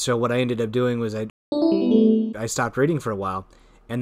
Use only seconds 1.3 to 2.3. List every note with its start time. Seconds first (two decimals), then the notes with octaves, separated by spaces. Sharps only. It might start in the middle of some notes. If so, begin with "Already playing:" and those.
1.52 D4
1.62 E4
1.72 G3
1.81 B3
1.91 A3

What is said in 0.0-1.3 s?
so what I ended up doing was I,